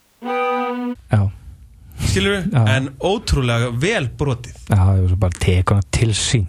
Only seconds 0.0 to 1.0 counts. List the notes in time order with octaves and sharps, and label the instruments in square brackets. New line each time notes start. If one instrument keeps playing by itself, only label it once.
[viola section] B3 [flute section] G5 D#6